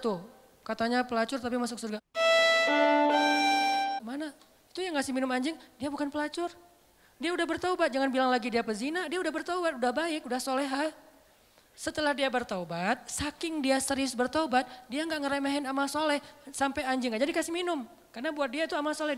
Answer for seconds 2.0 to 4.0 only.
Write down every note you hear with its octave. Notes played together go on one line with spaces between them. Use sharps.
E5
D4
G5